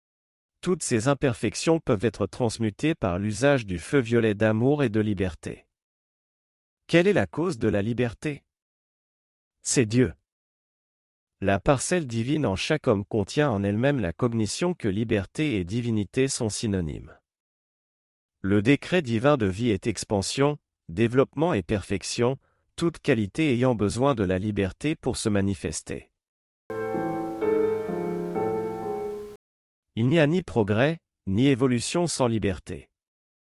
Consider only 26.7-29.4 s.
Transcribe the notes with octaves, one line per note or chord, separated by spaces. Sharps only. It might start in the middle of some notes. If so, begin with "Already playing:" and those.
Already playing: A2 A4 C5
E3
G#2 A4
F3
A2 A4
G#3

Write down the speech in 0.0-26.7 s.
Toutes ces imperfections peuvent être transmutées par l'usage du feu violet d'amour et de liberté. Quelle est la cause de la liberté? C'est Dieu. La parcelle divine en chaque homme contient en elle-même la cognition que liberté et divinité sont synonymes. Le décret divin de vie est expansion, développement et perfection, toute qualité ayant besoin de la liberté pour se manifester.